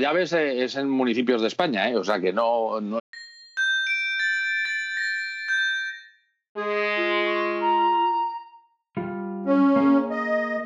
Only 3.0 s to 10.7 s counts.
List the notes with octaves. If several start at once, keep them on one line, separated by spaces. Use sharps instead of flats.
A#6
G6
D7
A6
A6
A#6
G6
G#3 G#4
F4
C#6
A#5
G3 F4
C#4
A#3 G#4
D#5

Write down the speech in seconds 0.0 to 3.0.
llave es, en municipios de España, ¿eh? o sea que no, no